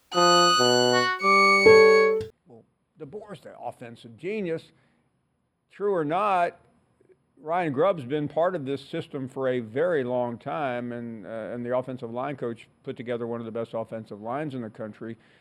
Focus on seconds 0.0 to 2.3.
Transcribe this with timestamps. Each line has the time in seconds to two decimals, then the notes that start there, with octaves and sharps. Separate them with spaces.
0.15 F3 D#6 F#6
0.59 B2
0.93 F#4
1.23 G3 D6 C#7
1.66 A4 C#5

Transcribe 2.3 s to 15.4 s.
well, DeBoer's the offensive genius. True or not, Ryan Grubb's been part of this system for a very long time, and, uh, and the offensive line coach put together one of the best offensive lines in the country.